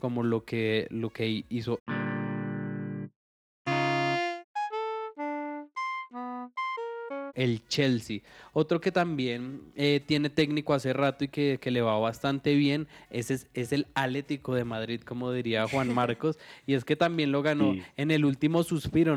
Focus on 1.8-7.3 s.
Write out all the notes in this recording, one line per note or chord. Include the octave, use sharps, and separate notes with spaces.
A#2 D3 G3
C#3 D#4 F4
G#5
A4
D4
C6
B3
C6
A#4
C#4